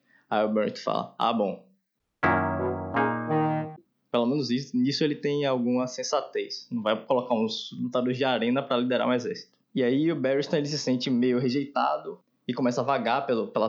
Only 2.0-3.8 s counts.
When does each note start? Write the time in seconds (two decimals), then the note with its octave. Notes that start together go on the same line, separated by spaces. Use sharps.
2.23 F#2 A#2 D#3 A#3 C#4 E4
2.59 B2
2.94 A#2 C#3 A#3 D#4
3.29 D#3